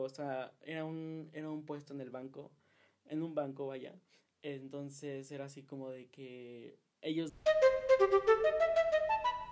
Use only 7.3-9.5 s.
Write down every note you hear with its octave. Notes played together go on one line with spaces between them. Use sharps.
D#5
C5
C5
G4
G4
A4
D#5
E5
E5
D#5
A5
B5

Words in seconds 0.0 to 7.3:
o sea, era un, era un puesto en el banco, en un banco, vaya. Entonces era así como de que ellos